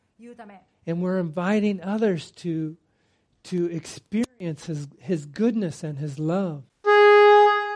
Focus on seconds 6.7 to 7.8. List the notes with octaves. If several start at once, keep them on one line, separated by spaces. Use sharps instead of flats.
G#4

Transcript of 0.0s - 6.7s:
いうため And we're inviting others to, to experience his, his goodness and His love.